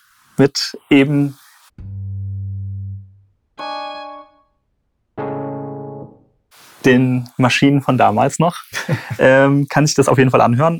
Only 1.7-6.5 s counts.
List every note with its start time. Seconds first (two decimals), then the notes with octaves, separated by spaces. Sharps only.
1.78 G2
3.59 D4 D#5 G#5 C#6
5.18 A2 C#3 G#3 C#4 G#4 A4